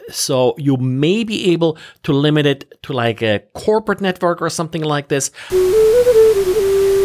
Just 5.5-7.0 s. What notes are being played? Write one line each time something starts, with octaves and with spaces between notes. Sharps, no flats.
F#4
A4
B4
B4
A4
G4
F#4
A4
G4